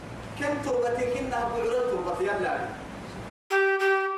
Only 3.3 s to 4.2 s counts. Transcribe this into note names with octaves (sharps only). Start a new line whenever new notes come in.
G4
G4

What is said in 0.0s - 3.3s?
كم تربتي كنا بعرض تربتي يلا.